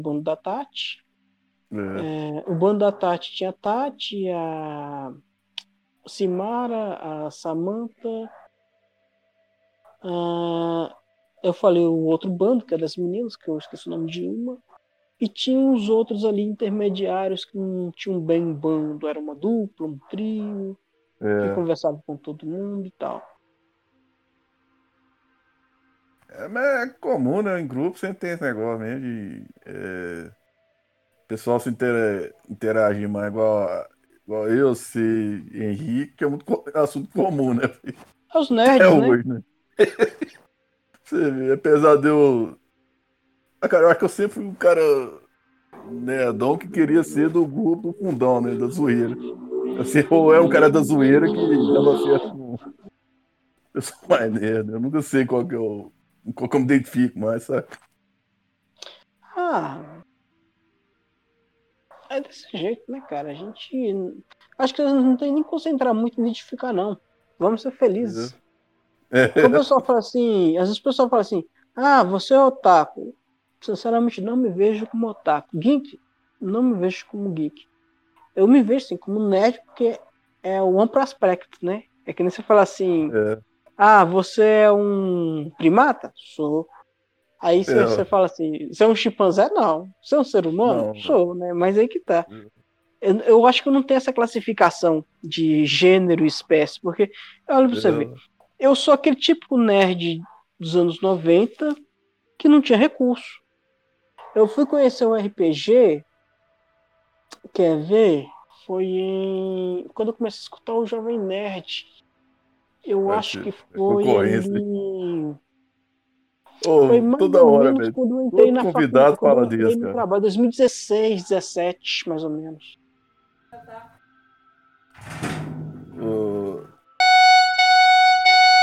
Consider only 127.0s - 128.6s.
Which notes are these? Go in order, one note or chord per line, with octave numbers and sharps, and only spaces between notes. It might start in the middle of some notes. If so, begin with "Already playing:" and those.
Already playing: F#5
F#5
F#5